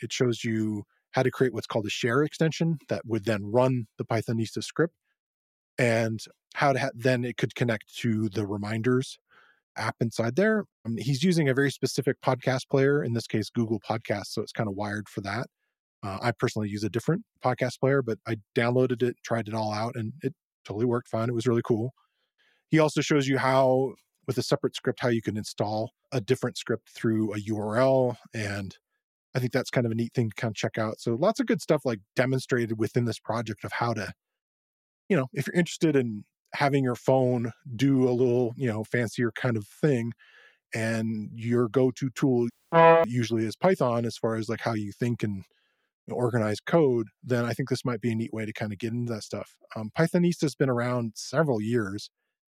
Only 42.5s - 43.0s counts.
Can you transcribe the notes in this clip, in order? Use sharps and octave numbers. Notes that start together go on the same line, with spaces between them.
E3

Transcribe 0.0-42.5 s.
It shows you how to create what's called a share extension that would then run the Pythonista script and how to ha- then it could connect to the reminders app inside there. Um, he's using a very specific podcast player, in this case, Google Podcasts. So it's kind of wired for that. Uh, I personally use a different podcast player, but I downloaded it, tried it all out, and it totally worked fine. It was really cool. He also shows you how, with a separate script, how you can install a different script through a URL. And I think that's kind of a neat thing to kind of check out. So lots of good stuff like demonstrated within this project of how to, you know, if you're interested in having your phone do a little, you know, fancier kind of thing, and your go-to tool